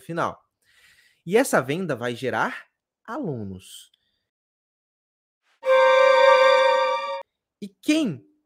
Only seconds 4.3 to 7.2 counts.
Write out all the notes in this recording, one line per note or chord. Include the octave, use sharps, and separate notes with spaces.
C5 C#5 A#5 D6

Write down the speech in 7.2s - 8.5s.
E quem